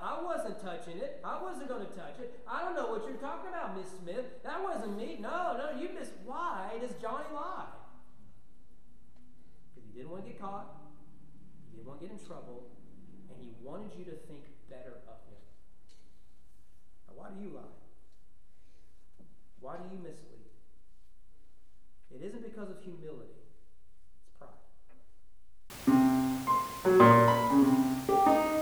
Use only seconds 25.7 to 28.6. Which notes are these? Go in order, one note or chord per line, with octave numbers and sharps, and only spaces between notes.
C3
C6
F#3
A#2
B5
C#3
C3
G4
D#4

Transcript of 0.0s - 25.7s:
I wasn't touching it. I wasn't going to touch it. I don't know what you're talking about, Miss Smith. That wasn't me. No, no, you missed. Why does Johnny lie? Because he didn't want to get caught. He didn't want to get in trouble. And he wanted you to think better why do you lie? Why do you mislead? It isn't because of humility, it's pride.